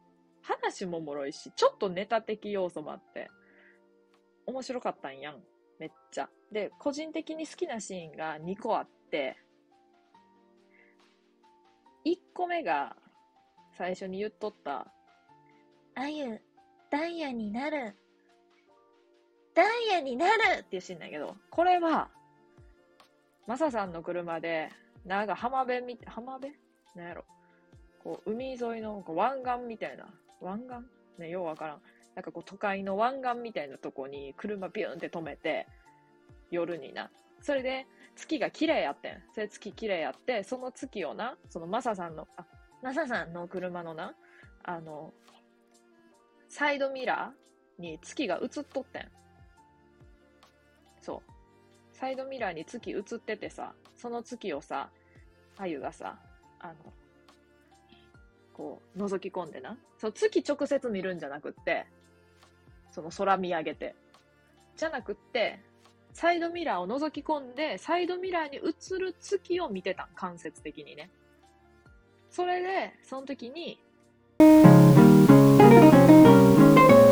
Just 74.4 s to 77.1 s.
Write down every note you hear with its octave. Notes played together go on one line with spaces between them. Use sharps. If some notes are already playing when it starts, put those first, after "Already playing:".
Already playing: D#4
C#3 F3 G#3
D#3 G3 A#3
C#3 G#3 C#4
C#3 G3 A#3 G#4
A#4
F4
D#4
C3 F3 C4 C#4
D#4
C3 G3 C#4 A#4
D#3 G#3 C#4
C5
A#2 G#3 C4 C#5